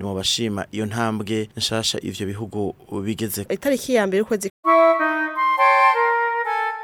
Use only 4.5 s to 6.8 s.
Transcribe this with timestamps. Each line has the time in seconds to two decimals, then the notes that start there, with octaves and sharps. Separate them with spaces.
4.65 E4 E5 C#6
4.98 D#4
5.35 C6
5.58 C#5 G5 A5 C6
5.94 A#4
6.45 A4 G#5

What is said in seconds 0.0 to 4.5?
mu bashima iyo ntambwe nshasha ivyo bihugu bigeze. Itariki ya mbere y'ukwezi